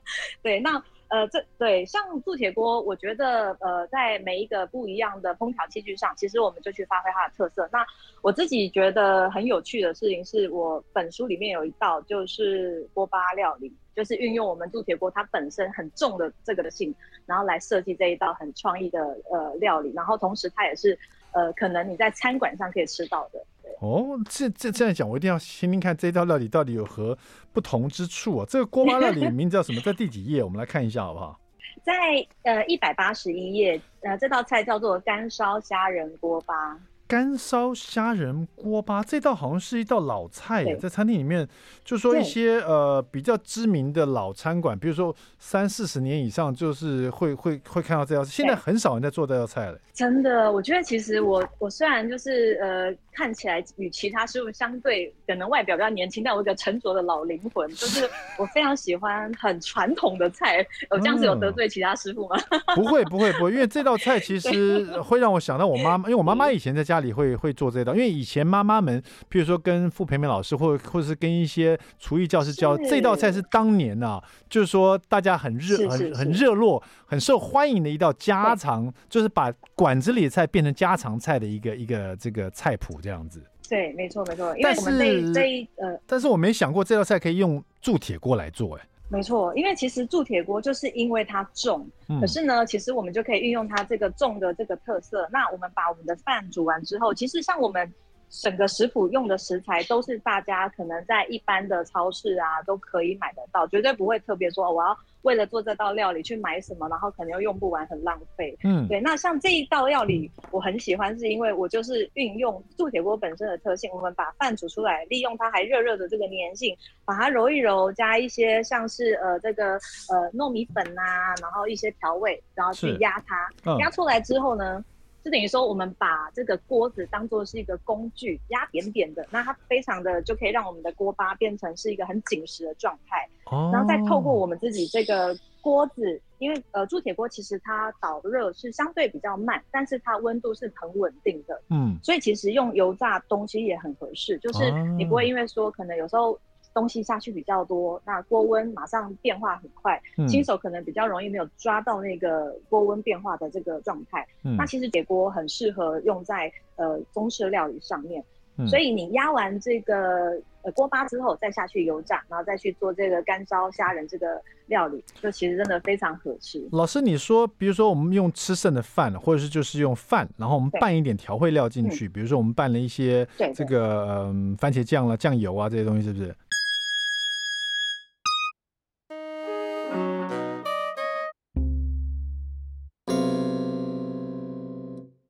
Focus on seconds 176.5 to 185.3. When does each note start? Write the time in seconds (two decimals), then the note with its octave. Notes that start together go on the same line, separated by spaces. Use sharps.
176.52 G#6
178.26 D#6
179.11 D#4
179.44 G#4
179.87 F#3 C#4
180.30 B2 D#4
180.66 D5 D#5
180.97 C#5 D#5
181.56 C#2 C4
183.08 B1 C3 F5